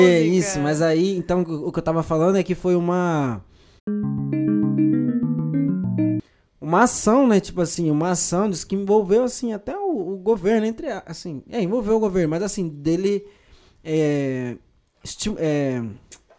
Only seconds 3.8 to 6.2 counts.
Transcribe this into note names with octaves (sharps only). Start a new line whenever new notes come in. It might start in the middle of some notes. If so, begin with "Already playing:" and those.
G#3
C#3
C#3
D#4
G#3
C#3
D#4
B3
A#3
D#3
D#3
C#4
F#3
A#2
D#4